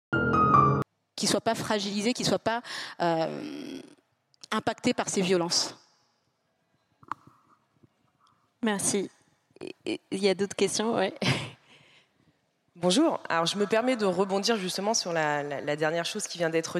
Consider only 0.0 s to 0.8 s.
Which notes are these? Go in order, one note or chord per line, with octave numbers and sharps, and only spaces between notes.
E1 F6
D#6
C#3
D6